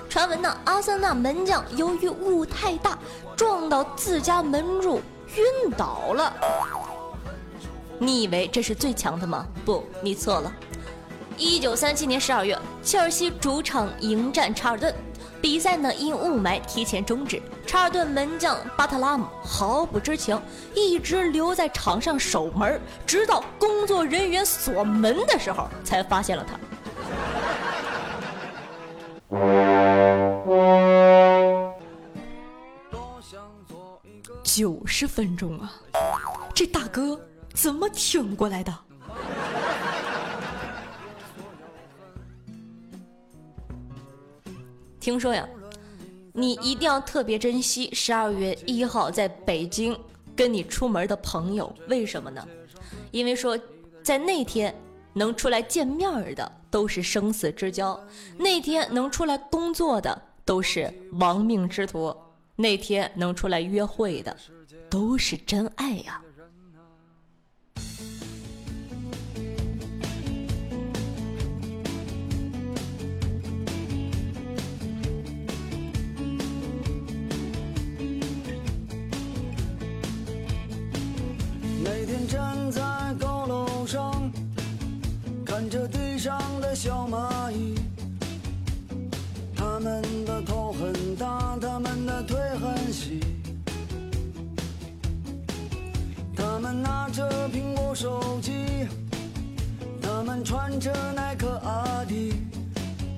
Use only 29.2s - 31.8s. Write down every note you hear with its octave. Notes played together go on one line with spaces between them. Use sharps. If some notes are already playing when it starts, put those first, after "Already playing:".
G2
F#3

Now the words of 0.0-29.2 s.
传闻呢，阿森纳门将由于雾太大，撞到自家门柱晕倒了。你以为这是最强的吗？不，你错了。一九三七年十二月，切尔西主场迎战查尔顿。比赛呢因雾霾提前终止，查尔顿门将巴特拉姆毫不知情，一直留在场上守门，直到工作人员锁门的时候才发现了他。